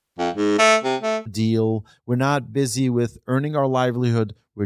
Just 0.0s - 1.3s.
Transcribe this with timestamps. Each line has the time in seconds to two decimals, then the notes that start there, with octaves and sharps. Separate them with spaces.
0.19 F2
0.35 G#2
0.59 A3
0.84 C3
1.01 A3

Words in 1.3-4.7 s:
deal. We're not busy with earning our livelihood. We're